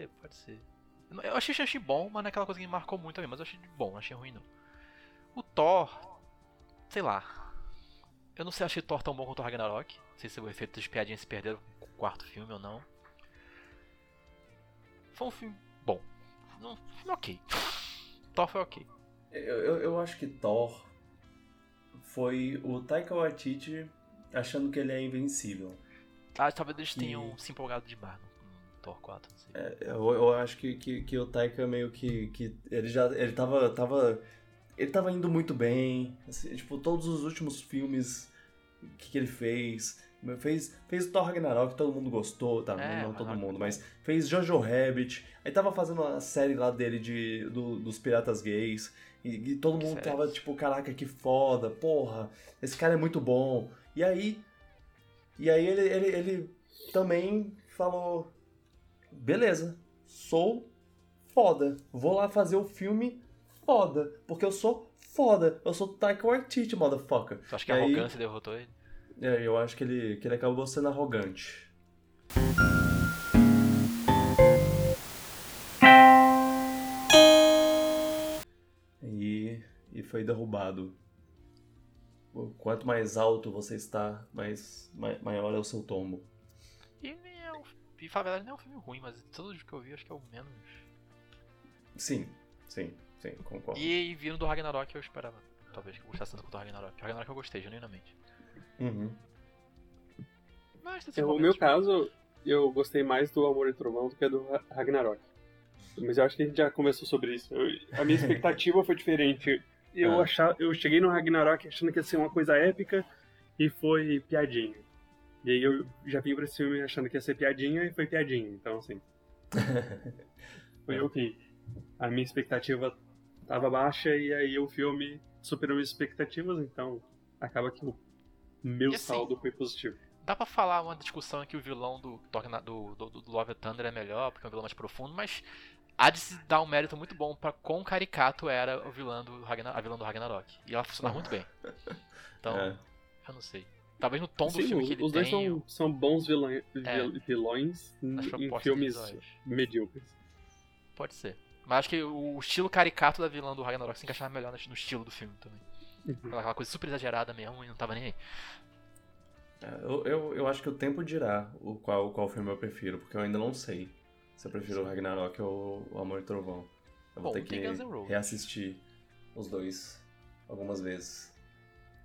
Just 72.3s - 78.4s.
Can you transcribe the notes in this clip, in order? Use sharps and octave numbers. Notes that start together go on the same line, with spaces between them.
G1 C3 E3
D#1 A#1 F2 E3 F6
G#2 C#3 A#3 E4
E2 G#2 C3 A5
A#2 D3 E3 C5
G1
C4 E5 G5
D#4 G#5